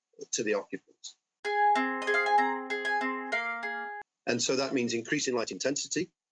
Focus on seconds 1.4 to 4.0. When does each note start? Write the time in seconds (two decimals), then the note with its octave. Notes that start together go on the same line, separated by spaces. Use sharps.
1.45 G#4 G#5
1.75 C4
2.02 D#5
2.07 G#4
2.14 F5
2.26 G#5
2.38 C4 A#5
2.70 G#4
2.85 G#5
3.01 C4
3.32 A#3 F5
3.63 G#4